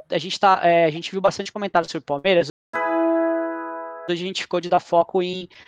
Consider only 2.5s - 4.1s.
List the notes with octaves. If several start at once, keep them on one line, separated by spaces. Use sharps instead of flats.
E4 G#4 B4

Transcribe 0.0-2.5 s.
A gente, tá, é, a gente viu bastante comentários sobre Palmeiras.